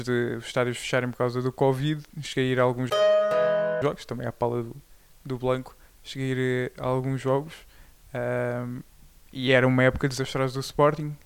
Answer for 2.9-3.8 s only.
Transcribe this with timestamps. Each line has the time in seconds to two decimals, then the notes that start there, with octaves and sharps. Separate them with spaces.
2.91 G#3 D#5
3.31 E3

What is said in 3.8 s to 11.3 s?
jogos, também à pala do, do Blanco, cheguei a ir a alguns jogos. ahm, e era uma época desastrosa do Sporting,